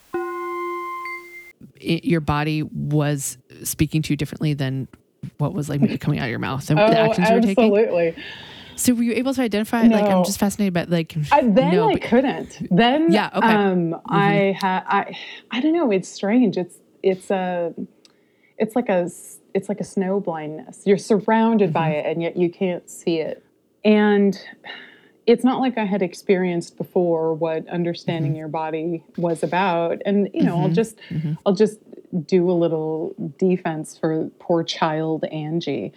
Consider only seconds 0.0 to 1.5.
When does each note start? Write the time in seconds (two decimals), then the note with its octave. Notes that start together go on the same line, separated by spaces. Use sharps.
0.14 F4 C6
1.05 C7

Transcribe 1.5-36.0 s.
it, your body was speaking to you differently than what was like maybe coming out of your mouth and the Oh, actions you were taking? absolutely. So were you able to identify, like, I'm just fascinated by like, I, then no, I but- couldn't. Then Yeah, okay. Mm-hmm. Um, I had I I don't know. It's strange. It's it's a it's like a it's like a snow blindness. You're surrounded by Mm-hmm. it, and yet you can't see it. And it's not like I had experienced before what understanding Mm-hmm. your body was about. And you know, I'll just I'll just do a little defense for poor child Angie.